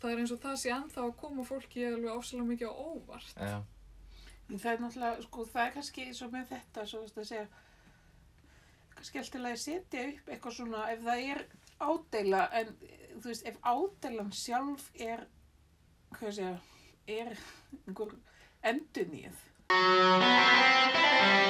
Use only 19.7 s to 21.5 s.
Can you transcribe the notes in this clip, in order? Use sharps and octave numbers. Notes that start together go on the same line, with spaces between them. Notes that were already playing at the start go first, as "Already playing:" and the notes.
Already playing: F#3
B3
C4
B3
C4
E4
D4
C4
G3